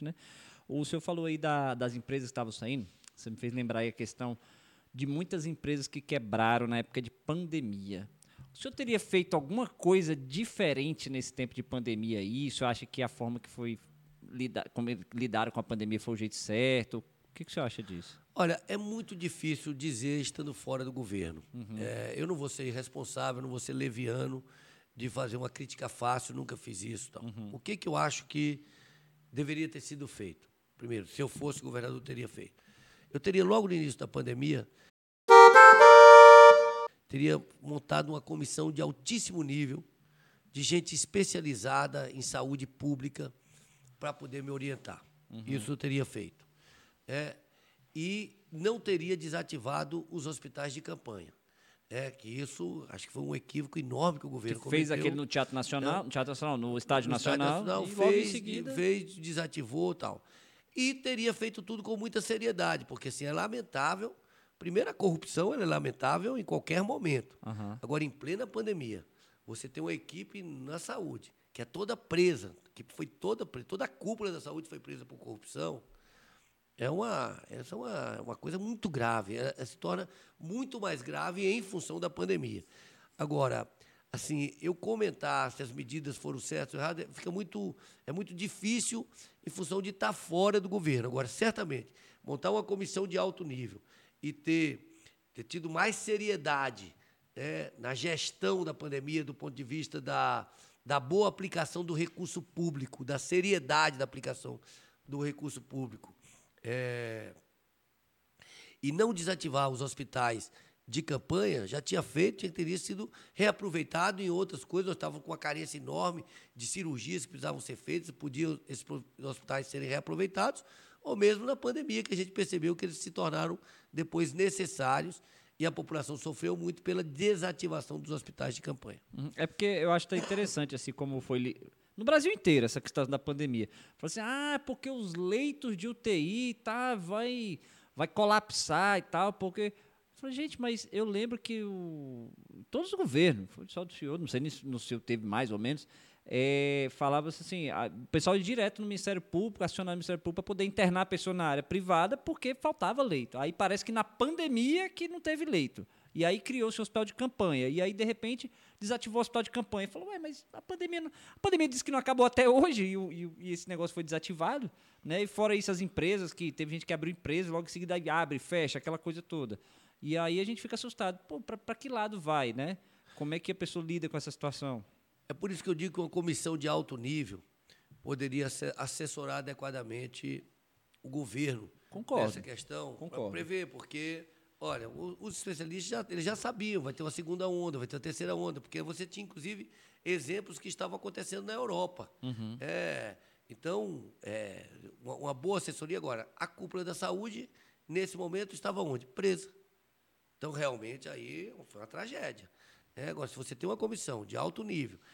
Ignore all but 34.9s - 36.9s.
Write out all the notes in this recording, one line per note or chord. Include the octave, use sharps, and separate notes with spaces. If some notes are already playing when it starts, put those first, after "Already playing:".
G4 A#4
A4 C5
A#4 D5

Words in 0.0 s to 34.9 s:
né? O senhor falou aí da, das empresas que estavam saindo, você me fez lembrar aí a questão de muitas empresas que quebraram na época de pandemia. O senhor teria feito alguma coisa diferente nesse tempo de pandemia aí? O senhor acha que a forma que foi lidar, como lidaram com a pandemia foi o jeito certo? O que, que o senhor acha disso? Olha, é muito difícil dizer estando fora do governo. Uhum. É, eu não vou ser irresponsável, não vou ser leviano de fazer uma crítica fácil, nunca fiz isso. Uhum. O que, que eu acho que deveria ter sido feito? Primeiro, se eu fosse governador, teria feito. Eu teria, logo no início da pandemia,